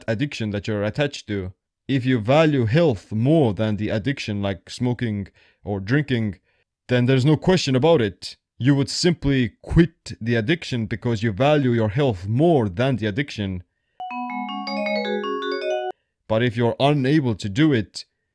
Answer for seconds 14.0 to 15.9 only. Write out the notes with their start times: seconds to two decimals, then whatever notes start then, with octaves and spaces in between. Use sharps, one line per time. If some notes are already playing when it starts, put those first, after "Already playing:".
Already playing: F#5
14.11 B3
14.30 G#3
14.49 C#4
14.67 G#3 C#5
14.77 D#5
14.86 G#3 C#5
14.96 B4
15.05 F#4 G#4
15.24 C#4
15.42 F#4 G#4
15.52 C#5
15.61 F#4 D#5
15.71 F#5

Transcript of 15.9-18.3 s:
But if you're unable to do it,